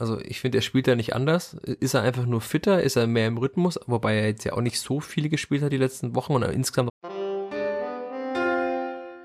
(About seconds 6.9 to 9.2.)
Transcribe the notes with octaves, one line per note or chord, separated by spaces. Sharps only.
F3
G3
G#3 D4
B3
C4
F4